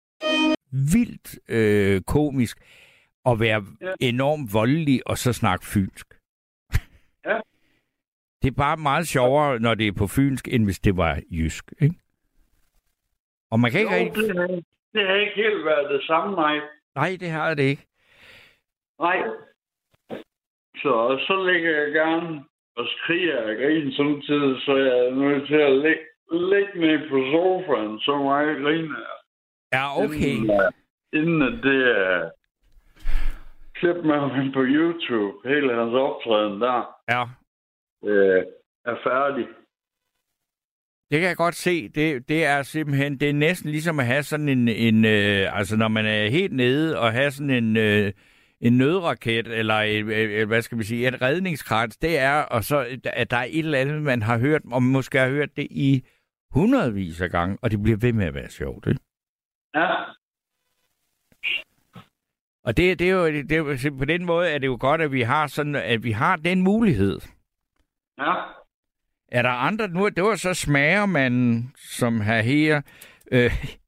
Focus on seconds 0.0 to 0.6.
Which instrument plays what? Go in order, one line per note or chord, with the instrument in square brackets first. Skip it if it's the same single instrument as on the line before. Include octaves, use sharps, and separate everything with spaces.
[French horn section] C4 D#4 [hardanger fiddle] D#5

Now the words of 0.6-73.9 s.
vildt øh, komisk, at være ja. enormt voldelig og så snakke fynsk. Ja. Det er bare meget sjovere, når det er på fynsk, end hvis det var jysk, ikke? Og man kan ikke Jo, rigtig... det, har, det har ikke helt været det samme, nej. Nej, det har det ikke. Nej. Så, så ligger jeg gerne og skriger af grin samtidig, så jeg er nødt til at ligge, ligge ned på sofaen, så meget griner jeg. Ja, okay. Inden, øh, inden det er klip med ham på YouTube, hele hans optræden der, Ja, øh, er færdig. det kan jeg godt se. Det, det er simpelthen, det er næsten ligesom at have sådan en, en øh, altså når man er helt nede og have sådan en, øh, en nødraket, eller et, et, hvad skal vi sige, et redningskrans, det er, og så at der er et eller andet, man har hørt, og man måske har hørt det i hundredvis af gange, og det bliver ved med at være sjovt, ikke? Ja, Og det, det, er jo, det er jo, på den måde er det jo godt, at vi har sådan, at vi har den mulighed. Ja. Er der andre nu? Det var så smagermanden, som har her. Øh,